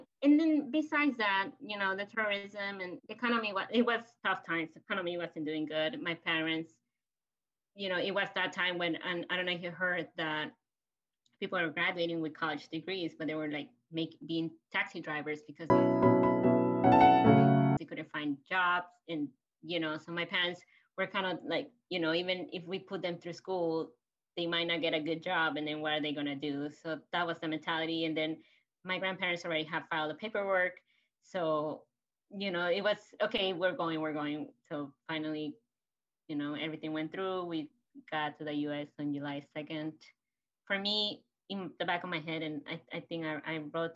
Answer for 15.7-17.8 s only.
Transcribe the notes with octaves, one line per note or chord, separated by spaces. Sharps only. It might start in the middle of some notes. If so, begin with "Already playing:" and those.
Already playing: B2 F#3 C#4 E4 B5
B2 F#3 C#4 E4 B5
B5
B2 F#3 C#4 E4 E5
B2 F#3 C#4 E4 F#5
A5
F#5
C#3 F#3 A3